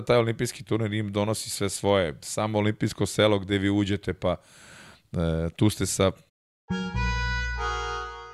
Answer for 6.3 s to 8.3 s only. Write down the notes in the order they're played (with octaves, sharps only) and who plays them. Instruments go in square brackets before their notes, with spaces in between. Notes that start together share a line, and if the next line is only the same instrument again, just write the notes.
[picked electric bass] F#3 [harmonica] A#4 G#5
[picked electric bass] A#1 [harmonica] B4
[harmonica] F#4 G#4 A#4